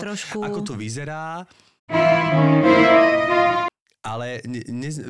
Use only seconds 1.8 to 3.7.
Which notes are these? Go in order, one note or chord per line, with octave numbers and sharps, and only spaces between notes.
E3 E4 F4
D#3 C#4
A#3 E4 F4 C5
D#5
F4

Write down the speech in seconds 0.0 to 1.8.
trošku. Ako to vyzerá.